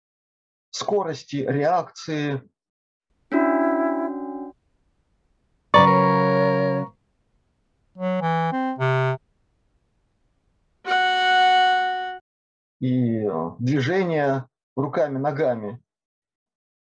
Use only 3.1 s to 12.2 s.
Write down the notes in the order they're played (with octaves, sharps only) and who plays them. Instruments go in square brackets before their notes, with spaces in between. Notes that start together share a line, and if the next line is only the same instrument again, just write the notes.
[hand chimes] C#4 D4 F#4 [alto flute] E4
[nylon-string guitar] C#3 F#3 B4 [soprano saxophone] D5 [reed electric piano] A#5 C#6
[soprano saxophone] A#4 [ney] C#5
[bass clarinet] F#3
E3
C4
C3
[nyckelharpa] F#4 F#5